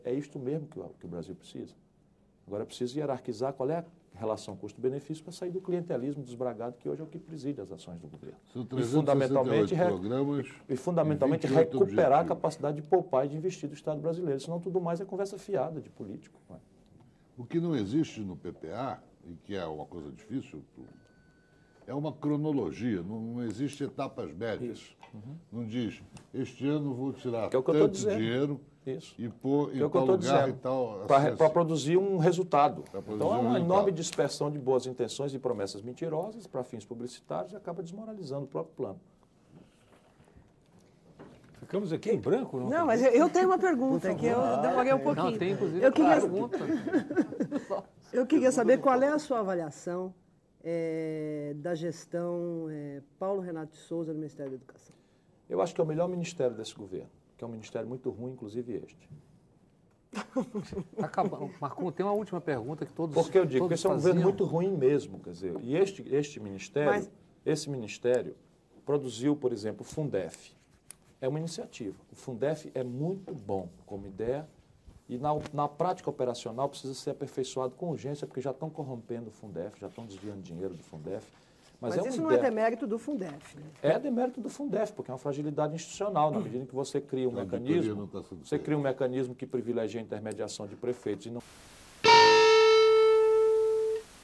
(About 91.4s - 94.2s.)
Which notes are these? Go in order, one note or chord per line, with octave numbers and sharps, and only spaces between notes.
A4 A#5